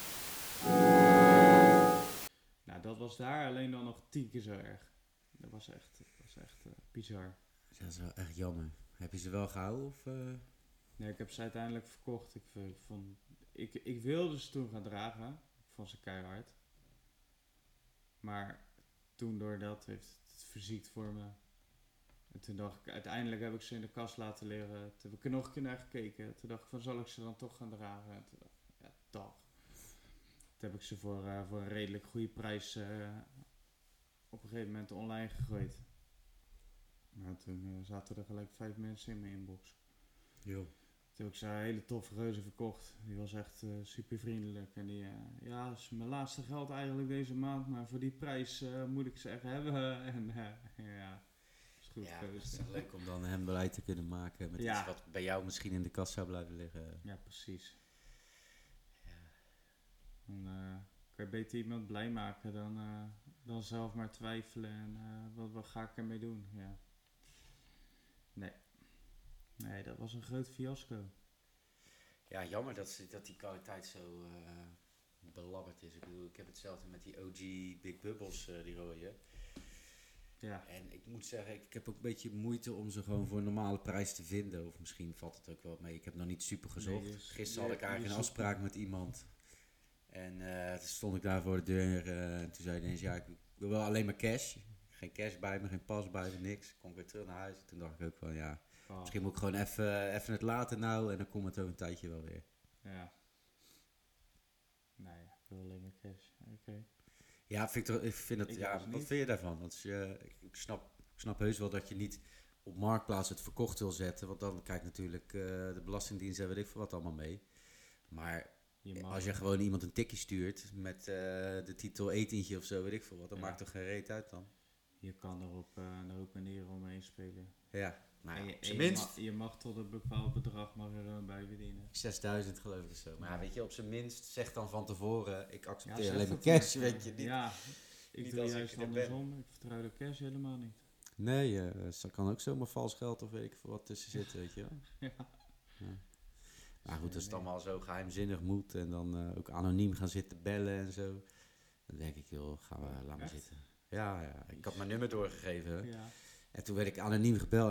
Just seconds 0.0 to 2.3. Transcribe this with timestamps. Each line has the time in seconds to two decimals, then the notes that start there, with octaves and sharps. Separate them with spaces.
0.62 A#1 F#2 A2 E3 G#4 F#5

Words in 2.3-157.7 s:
Nou, dat was daar alleen dan nog tien keer zo erg. Dat was echt, dat was echt eh, bizar. Dat is wel echt jammer. Heb je ze wel gehouden of... eh? Nee, ik heb ze uiteindelijk verkocht. Ik, v- vond, ik, ik wilde ze toen gaan dragen. Ik vond ze keihard. Maar toen door dat heeft het verziekt voor me. En toen dacht ik, uiteindelijk heb ik ze in de kast laten liggen. Toen heb ik er nog een keer naar gekeken. Toen dacht ik van, zal ik ze dan toch gaan dragen? En toen dacht ik, ja, dag. Toen heb ik ze voor, eh, voor een redelijk goede prijs eh, op een gegeven moment online gegooid. Maar toen eh, zaten er gelijk vijf mensen in mijn inbox. Jo. Toen heb ik zo'n hele toffe reuze verkocht. Die was echt super vriendelijk. En die, eh, ja, dat is mijn laatste geld eigenlijk deze maand. Maar voor die prijs eh, moet ik ze echt hebben. En eh, ja, is goed Ja, geweest. het is leuk om dan hem blij te kunnen maken met Ja. iets wat bij jou misschien in de kast zou blijven liggen. Ja, precies. Dan eh, kan je beter iemand blij maken dan, eh, dan zelf maar twijfelen. En eh, wat, wat ga ik ermee doen? Ja. Nee. Nee, dat was een groot fiasco. Ja, jammer dat, ze, dat die kwaliteit zo eh, belabberd is. Ik bedoel, ik heb hetzelfde met die OG Big Bubbles, eh, die rode. Ja. En ik moet zeggen, ik, ik heb ook een beetje moeite om ze gewoon voor een normale prijs te vinden. Of misschien valt het ook wel mee. Ik heb nog niet super gezocht. Nee, dus Gisteren had ik eigenlijk een zoekt- afspraak met iemand. En eh, toen stond ik daar voor de deur. en toen zei hij ineens, ja, ik wil wel alleen maar cash. Geen cash bij me, geen pas bij me, niks. Kom ik weer terug naar huis. Toen dacht ik ook van, ja, Oh, misschien moet ik gewoon even, even het laten nou. En dan komt het over een tijdje wel weer. Ja. Nee, ik wil alleen maar cash. Oké. Ja, vind ik, toch- ik vind het, Ik ja, wat niet. vind je daarvan? Want je, ik, snap, ik snap heus wel dat je niet op marktplaats het verkocht wil zetten. Want dan kijkt natuurlijk eh, de Belastingdienst en weet ik veel wat allemaal mee. Maar Je als je gewoon iemand een tikje stuurt met eh, de titel etentje of zo, weet ik veel wat, dan Ja. maakt toch geen reet uit dan? Je kan er op eh, een hoop manieren omheen spelen. Ja, nou En ja, je, op minst mag, je mag tot een bepaald bedrag mag er gewoon bij verdienen. 6000 geloof ik of zo. Maar ja, weet je, op zijn minst zeg dan van tevoren, ik accepteer alleen maar dat cash, weet je. Niet, Ja, ik niet doe als ik juist er ben. andersom. Ik vertrouw de cash helemaal niet. Nee, er kan ook zomaar vals geld of weet ik veel wat tussen zitten, weet je wel. Ja. Maar goed, als het allemaal zo geheimzinnig moet en dan eh, ook anoniem gaan zitten bellen en zo. Dan denk ik, joh, gaan we, laat maar zitten. Ja, ja, ik had mijn nummer doorgegeven. Ja. En toen werd ik anoniem gebeld.